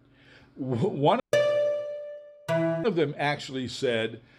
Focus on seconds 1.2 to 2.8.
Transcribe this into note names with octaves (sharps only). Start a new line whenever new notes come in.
D5
E3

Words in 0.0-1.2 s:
One